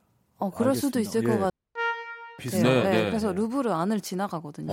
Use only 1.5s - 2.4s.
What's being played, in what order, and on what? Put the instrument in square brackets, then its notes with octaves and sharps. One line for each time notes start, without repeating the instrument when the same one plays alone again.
[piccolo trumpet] A#4